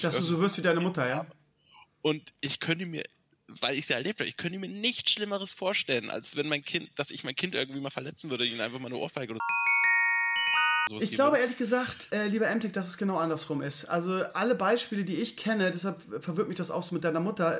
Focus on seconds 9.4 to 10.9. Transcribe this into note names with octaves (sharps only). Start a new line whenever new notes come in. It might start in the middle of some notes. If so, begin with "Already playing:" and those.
Already playing: A#5 C#6 F6
D#7
C#7
A#6
F#7
D#7
A#5 D#6 F#6 F7